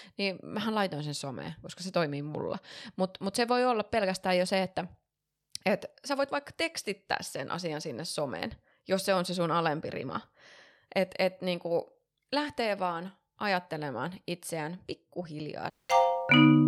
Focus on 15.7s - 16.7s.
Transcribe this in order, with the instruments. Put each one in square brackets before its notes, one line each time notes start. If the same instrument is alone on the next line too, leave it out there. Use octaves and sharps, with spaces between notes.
[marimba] C5 F5 G5 A#5 D6
D3 B3 D#4